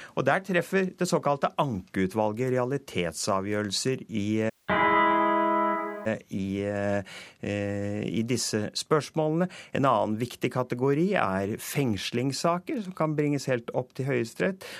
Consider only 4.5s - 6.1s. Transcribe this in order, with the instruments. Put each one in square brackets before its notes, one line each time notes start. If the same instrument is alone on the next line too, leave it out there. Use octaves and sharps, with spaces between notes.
[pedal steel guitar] G#3 E4 G#4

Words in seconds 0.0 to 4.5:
Og Der treffer det såkalte ankeutvalget realitetsavgjørelser i,